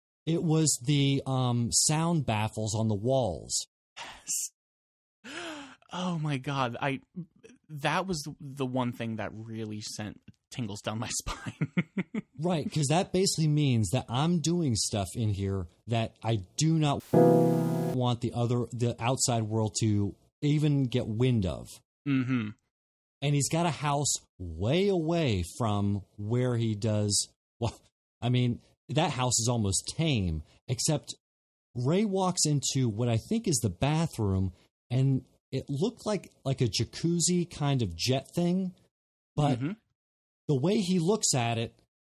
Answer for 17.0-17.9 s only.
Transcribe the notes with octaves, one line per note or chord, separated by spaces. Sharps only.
C3 E3 F#3 A#3 B3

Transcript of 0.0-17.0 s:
It was the um, sound baffles on the walls. Oh my god, I that was the one thing that really sent tingles down my spine. Right, because that basically means that I'm doing stuff in here that I do not